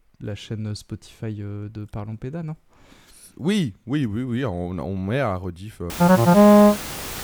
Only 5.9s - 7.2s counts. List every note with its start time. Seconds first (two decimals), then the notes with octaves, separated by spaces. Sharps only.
6.00 F3
6.08 F#3
6.17 A#2
6.26 F3
6.34 G#3